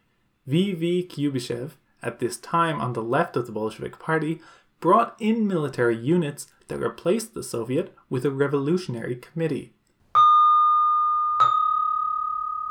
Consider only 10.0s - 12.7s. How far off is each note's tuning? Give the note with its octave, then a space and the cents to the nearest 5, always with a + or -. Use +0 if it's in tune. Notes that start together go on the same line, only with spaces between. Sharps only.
D#6 -35
D#6 +15